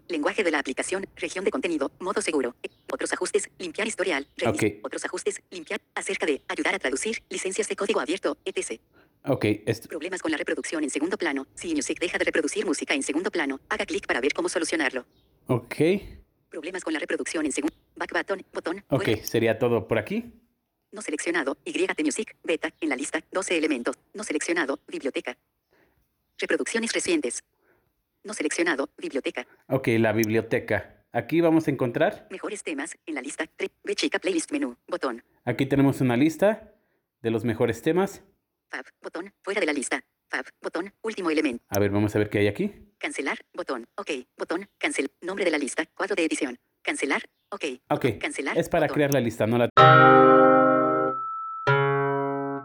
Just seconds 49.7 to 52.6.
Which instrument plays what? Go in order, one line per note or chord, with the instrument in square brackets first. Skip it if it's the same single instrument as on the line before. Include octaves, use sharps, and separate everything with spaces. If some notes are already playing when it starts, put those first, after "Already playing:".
[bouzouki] C3 D#3 C4 [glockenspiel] E6
[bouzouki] C#3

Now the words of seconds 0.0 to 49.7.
lenguaje de la aplicación, región de contenido, modo seguro. Otros ajustes, limpiar historial, revis- Ok. Otros ajustes, limpiar, acerca de, ayudar a traducir, licencias de código abierto, etc. Ok, esto, Problemas con la reproducción en segundo plano. Si Music deja de reproducir música en segundo plano, haga clic para ver cómo solucionarlo. ok, Problemas con la reproducción en segundo. Back button, botón. ok, fuera. sería todo por aquí. No seleccionado, YT Music, beta, en la lista, 12 elementos. No seleccionado, biblioteca. Reproducciones recientes. No seleccionado, biblioteca. Ok, la biblioteca. Aquí vamos a encontrar, Mejores temas, en la lista, 3, B chica playlist menú, botón. aquí tenemos una lista de los mejores temas. Fab, botón, fuera de la lista. Fab, botón, último elemento. A ver, vamos a ver qué hay aquí. Cancelar, botón, ok, botón, cancel, nombre de la lista, cuadro de edición. Cancelar, ok. Ok, cancelar. es para botón. crear la lista, no la